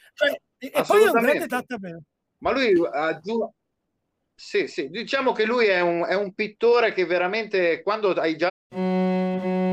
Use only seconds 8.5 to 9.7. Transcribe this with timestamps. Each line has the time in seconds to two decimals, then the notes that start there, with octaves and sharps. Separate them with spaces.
8.73 F#3
9.40 F#3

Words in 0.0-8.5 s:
Cioè, e, e poi è un grande database. Ma lui aggiunge... Sì, sì, diciamo che lui è un, è un pittore che veramente quando hai già